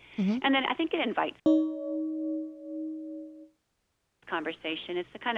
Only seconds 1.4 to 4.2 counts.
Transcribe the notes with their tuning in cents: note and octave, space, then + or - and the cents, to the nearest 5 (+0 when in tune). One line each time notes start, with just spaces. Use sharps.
D#4 +15 C#5 +35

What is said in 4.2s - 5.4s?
conversation. It's the kind